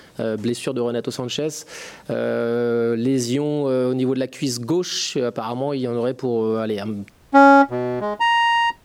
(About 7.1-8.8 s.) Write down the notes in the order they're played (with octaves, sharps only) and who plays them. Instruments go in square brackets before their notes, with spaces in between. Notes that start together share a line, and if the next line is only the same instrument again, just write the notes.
[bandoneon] C#4
B2
G#3
A#5